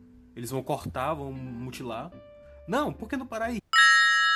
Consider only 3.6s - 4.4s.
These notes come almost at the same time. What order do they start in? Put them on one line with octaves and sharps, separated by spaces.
E6 A#6 G#6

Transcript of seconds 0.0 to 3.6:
Eles vão cortar, vão mutilar. Não, por que não parar aí?